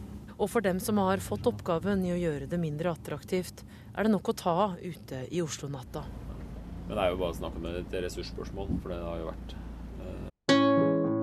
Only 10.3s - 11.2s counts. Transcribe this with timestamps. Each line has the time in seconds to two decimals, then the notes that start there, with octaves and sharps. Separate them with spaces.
10.48 A2 C#4
10.77 E3 G#3
11.04 A2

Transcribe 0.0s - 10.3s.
Og for dem som har fått oppgaven i å gjøre det mindre attraktivt, er det nok å ta ute i Oslo-natta. Men det er jo bare snakk om et ressursspørsmål, for det har jo vært